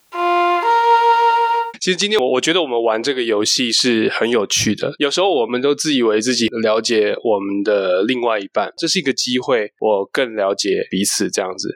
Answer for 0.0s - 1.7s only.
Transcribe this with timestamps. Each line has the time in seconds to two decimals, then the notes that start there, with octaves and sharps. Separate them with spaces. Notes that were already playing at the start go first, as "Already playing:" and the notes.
0.16 F4
0.66 A#4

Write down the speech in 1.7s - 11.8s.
其实今天我我觉得我们玩这个游戏是很有趣的。有时候我们都自以为自己了解我们的另外一半，这是一个机会，我更了解彼此这样子。